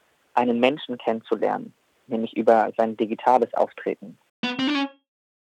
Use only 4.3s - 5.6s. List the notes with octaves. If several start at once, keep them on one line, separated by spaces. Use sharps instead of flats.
B3
C4
D4
C#4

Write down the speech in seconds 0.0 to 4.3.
einen Menschen kennenzulernen, nämlich über sein digitales Auftreten.